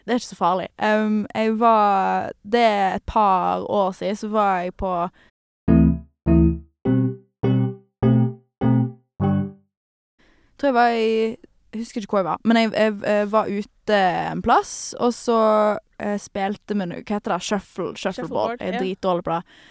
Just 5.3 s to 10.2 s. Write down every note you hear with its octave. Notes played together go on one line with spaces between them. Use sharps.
D2 C3 E3 A3 E4
D2 C3 E3 A3 E4
B2 G3 C4 G4
B2 G3 C4 G4
B2 A3 C4 G4
B2 A3 C4 G4
G2 D3 G3 D4 G4